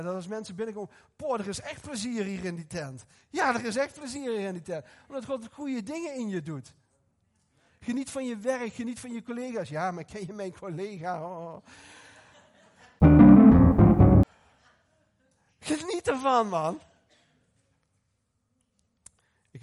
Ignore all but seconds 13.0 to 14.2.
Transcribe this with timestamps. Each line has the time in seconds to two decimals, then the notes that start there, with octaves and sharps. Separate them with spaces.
13.02 D#2 D#3 A3 D4
13.19 C2 G3 A#3 D4
13.36 G#3 A3 C4
13.51 D#1 A1 F2
13.78 A1 D2 G#2 F3
13.99 G1 C#2 G#2 F#3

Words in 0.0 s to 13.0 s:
Dat als mensen binnenkomen, poh, er is echt plezier hier in die tent. Ja, er is echt plezier hier in die tent. Omdat God goede dingen in je doet. Geniet van je werk, geniet van je collega's. Ja, maar ken je mijn collega? Oh.